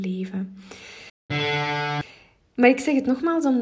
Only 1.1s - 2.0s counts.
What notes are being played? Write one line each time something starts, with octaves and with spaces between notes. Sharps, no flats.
D3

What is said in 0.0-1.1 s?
leven.